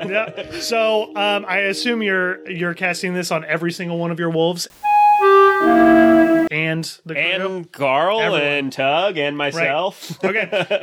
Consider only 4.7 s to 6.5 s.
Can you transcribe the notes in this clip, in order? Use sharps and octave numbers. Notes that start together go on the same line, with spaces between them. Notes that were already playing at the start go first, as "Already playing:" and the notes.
G#5
G4
A#3 E4